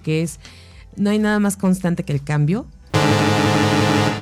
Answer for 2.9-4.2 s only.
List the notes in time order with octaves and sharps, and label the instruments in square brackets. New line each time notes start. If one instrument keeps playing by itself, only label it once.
[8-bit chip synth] G#2 D3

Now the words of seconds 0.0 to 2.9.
que es, no hay nada más constante que el cambio